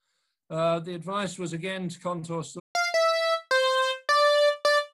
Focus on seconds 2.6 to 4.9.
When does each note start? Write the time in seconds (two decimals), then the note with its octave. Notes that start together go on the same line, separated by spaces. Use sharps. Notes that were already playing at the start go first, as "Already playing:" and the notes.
2.75 F5
2.94 E5
3.51 C5
4.09 D5
4.65 D5